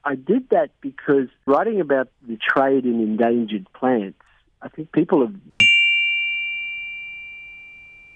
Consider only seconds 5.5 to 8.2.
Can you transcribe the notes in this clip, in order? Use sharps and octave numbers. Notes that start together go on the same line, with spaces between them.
D7 F7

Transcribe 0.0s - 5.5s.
I did that because writing about the trade in endangered plants I think people are